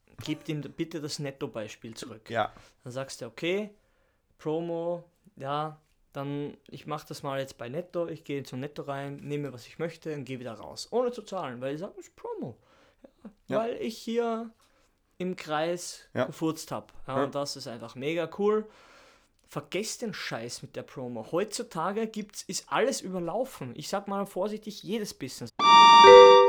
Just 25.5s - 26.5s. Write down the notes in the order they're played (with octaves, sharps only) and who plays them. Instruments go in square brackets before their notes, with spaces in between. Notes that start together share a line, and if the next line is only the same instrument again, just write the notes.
[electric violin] A#5 D6
[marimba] G4 B4